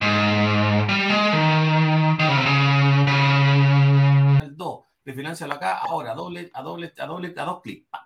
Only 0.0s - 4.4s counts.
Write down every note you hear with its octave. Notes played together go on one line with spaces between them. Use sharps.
G#2
G3
G#3
D#3
D#3
C#3
C3
C#3
C#3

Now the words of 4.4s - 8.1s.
del 2, refinancialo acá, ahora, doble, a doble, a doble, a dos clics,